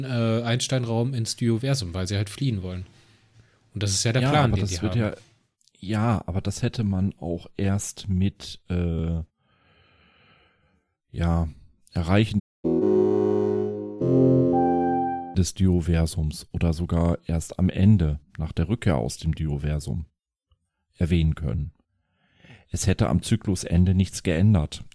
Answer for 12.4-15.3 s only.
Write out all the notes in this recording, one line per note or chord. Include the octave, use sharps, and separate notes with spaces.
E2 F#4
G#2
F2 C3
G5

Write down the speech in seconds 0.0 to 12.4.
äh, Einsteinraum ins Dioversum, weil sie halt fliehen wollen. Und das ist ja der ja, Plan, den die haben. Ja, ja, aber das hätte man auch erst mit äh, ja Erreichen